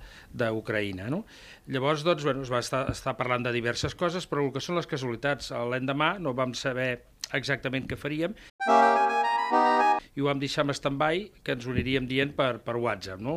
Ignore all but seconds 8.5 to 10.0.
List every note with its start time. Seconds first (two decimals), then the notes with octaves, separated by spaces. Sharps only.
8.61 G5
8.67 A#3 C#4 G4 E5
8.81 G5
8.95 G#5
9.09 G#5
9.24 A#5
9.37 B5
9.51 B3 D#4 G4
9.65 A#5
9.79 G#5